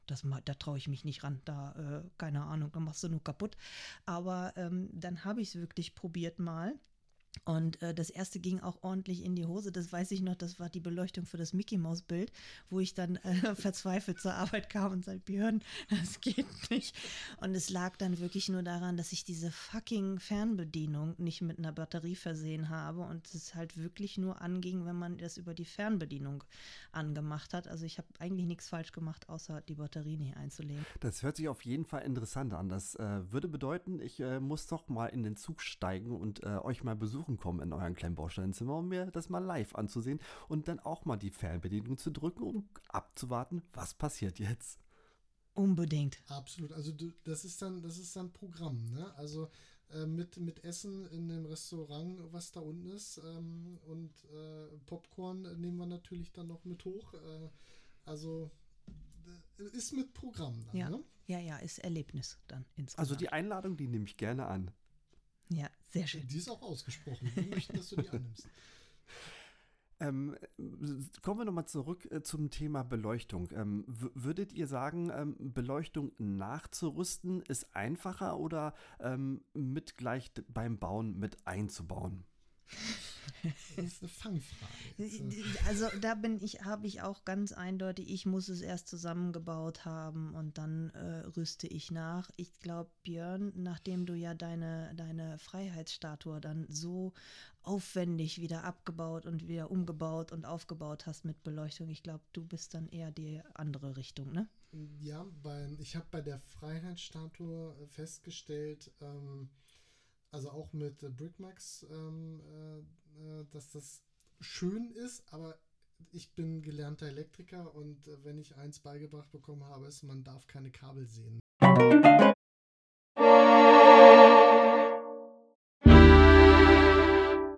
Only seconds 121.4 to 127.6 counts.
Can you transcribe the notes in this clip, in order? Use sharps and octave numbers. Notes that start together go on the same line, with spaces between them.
C3 F#3 F5 B5
B2 A#4
D4 D#4
D2 D4 D#5 F5
G#3 C4 C#4 B4
A#3 D4 C#5
G1 D#2 D4 E4 G4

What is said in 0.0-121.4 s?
Das, da traue ich mich nicht ran. Da, äh, keine Ahnung, da machst du nur kaputt. Aber ähm, dann habe ich es wirklich probiert mal. Und äh, das erste ging auch ordentlich in die Hose. Das weiß ich noch, das war die Beleuchtung für das Mickey Maus Bild, wo ich dann äh, verzweifelt zur Arbeit kam und sagte, Björn, das geht nicht. Und es lag dann wirklich nur daran, dass ich diese fucking Fernbedienung nicht mit einer Batterie versehen habe und es halt wirklich nur anging, wenn man das über die Fernbedienung angemacht hat. Also ich habe eigentlich nichts falsch gemacht, außer die Batterie nicht einzulegen. Das hört sich auf jeden Fall interessant an. Das äh, würde bedeuten, ich äh, muss doch mal in den Zug steigen und äh, euch mal besuchen besuchen kommen in euren kleinen Baustellenzimmer, um mir das mal live anzusehen und dann auch mal die Fernbedienung zu drücken, um abzuwarten, was passiert jetzt. Unbedingt. Absolut. Also du, das ist dann, das ist dann Programm, ne? Also äh, mit, mit Essen in dem Restaurant, was da unten ist, ähm, und äh, Popcorn nehmen wir natürlich dann noch mit hoch. Äh, also äh, ist mit Programm dann, ja. ne? Ja, ja, ist Erlebnis dann insgesamt. Also die Einladung, die nehme ich gerne an. Ja, sehr schön. Die ist auch ausgesprochen. Wir möchten, dass du die annimmst. Ähm, kommen wir nochmal zurück äh, zum Thema Beleuchtung. Ähm, würdet ihr sagen, ähm, Beleuchtung nachzurüsten ist einfacher oder ähm, mit gleich beim Bauen mit einzubauen? Das ist eine Fangfrage. Also da bin ich, habe ich auch ganz eindeutig, ich muss es erst zusammengebaut haben und dann äh, rüste ich nach. Ich glaube, Björn, nachdem du ja deine, deine Freiheitsstatue dann so aufwendig wieder abgebaut und wieder umgebaut und aufgebaut hast mit Beleuchtung, ich glaube, du bist dann eher die andere Richtung, ne? Ja, bei, ich habe bei der Freiheitsstatue festgestellt, ähm, also auch mit äh, Brickmax, ähm, äh, äh, dass das schön ist, aber ich bin gelernter Elektriker und äh, wenn ich eins beigebracht bekommen habe, ist, man darf keine Kabel sehen.